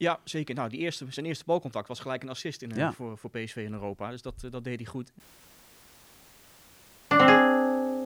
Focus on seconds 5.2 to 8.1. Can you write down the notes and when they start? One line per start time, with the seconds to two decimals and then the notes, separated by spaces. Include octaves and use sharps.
7.11 D4
7.19 C4
7.28 G#4